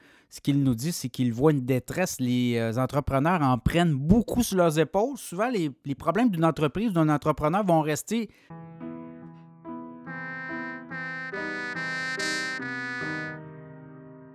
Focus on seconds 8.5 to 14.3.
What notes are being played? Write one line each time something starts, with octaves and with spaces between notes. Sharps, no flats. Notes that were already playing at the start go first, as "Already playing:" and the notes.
Already playing: E3
B3 E4
E3
B3 E4
E3 C4
B3 E4
E3 C4
G3 B3 D#4
E3 C4
G3 C4 D#4
C3 B3
D#3 G3 D#4